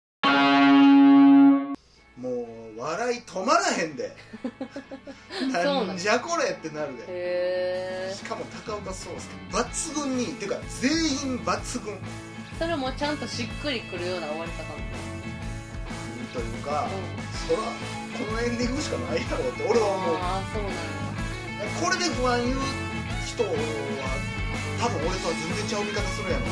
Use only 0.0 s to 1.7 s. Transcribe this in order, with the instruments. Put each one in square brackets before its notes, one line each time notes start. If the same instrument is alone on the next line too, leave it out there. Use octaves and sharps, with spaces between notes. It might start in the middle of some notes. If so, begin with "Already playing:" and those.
[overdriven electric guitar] C#4 F5